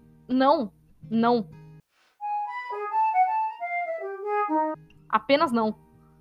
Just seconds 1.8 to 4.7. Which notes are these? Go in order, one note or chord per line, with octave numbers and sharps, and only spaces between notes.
G#5
B5
G#4
A5
F#5
A5
A#5
F5
E5
G4
G#4
D#4